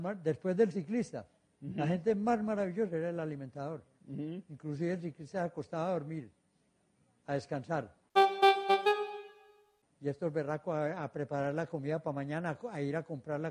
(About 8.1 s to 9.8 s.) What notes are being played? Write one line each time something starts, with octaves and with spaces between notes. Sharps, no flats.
G4
G4
G4
G#4